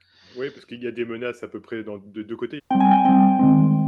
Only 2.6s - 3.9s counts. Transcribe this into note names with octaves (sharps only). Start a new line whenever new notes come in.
G3 C4 G5
G#5
G5
G3 C4 G5
D#3 G#3 C4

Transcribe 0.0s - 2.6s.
Oui, parce qu'il y a des menaces à peu près dans, de deux côtés, il